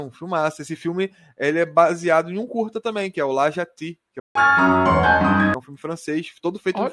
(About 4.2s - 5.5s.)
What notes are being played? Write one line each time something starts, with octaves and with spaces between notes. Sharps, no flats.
G#5 C#6 F6 G#6 A6
F#2 F#3 A#5 D#6
E1 C#5 F#5 C6
D#5 G#5 A5 F#6 G6
G2 D#6
D#4 D#6 G#6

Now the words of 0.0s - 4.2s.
Um filmaço. Esse filme ele é baseado em um curta também, que é o La Jati, que